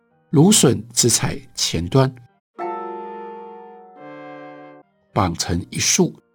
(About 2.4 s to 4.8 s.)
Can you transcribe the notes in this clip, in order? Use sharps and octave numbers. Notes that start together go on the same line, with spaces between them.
F#3 G#3 F4 A#4 F5 G5 A5 E6
D3 C5